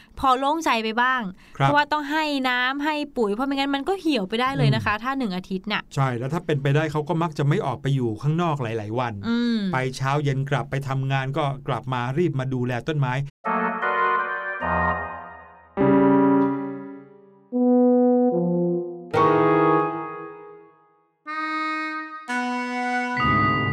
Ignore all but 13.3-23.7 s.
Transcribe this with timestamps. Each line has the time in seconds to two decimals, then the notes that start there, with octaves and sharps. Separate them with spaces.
13.45 F#3 A3 A#3 A4 D#5
13.82 F#4 A#4 B4 D5 D#5 C6
14.19 D5 G5
14.61 E2 F3 D#5 A#5
15.77 C#3 G3
17.54 B3
18.32 F3
19.14 D#3 E3 G#4 A#4 C#6
21.28 D#4
22.29 B3 F#5
23.17 D2 G#2 C3 D#6 B6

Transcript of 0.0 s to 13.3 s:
พอโล่งใจไปบ้างครับเพราะว่าต้องให้น้ำให้ปุ๋ยเพราะไม่งั้นมันก็เหี่ยวไปได้เลยนะคะ ถ้าหนึ่งอาทิตย์น่ะใช่แล้วถ้าเป็นไปได้เขาก็มักจะไม่ออกไปอยู่ข้างนอกหลาย ๆ วันอืมไปเช้าเย็นกลับไปทำงานก็กลับมารีบมาดูแลต้นไม้